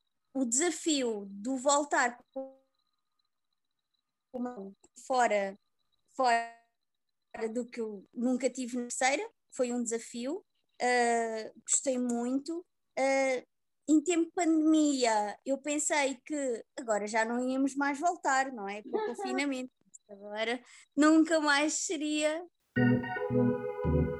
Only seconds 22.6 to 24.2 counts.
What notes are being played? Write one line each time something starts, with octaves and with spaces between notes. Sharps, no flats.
B2 G#3 B3 F#5 A#5
F#5 A#5
G#4 B4
B2 G#3 B3
D#2 C#3 F#3 B3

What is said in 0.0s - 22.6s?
o desafio do voltar fora, fora do que eu nunca tive na terceira foi um desafio. Ah, gostei muito. Ah, em tempo de pandemia, eu pensei que agora já não íamos mais voltar, não é? Para o confinamento. Agora nunca mais seria.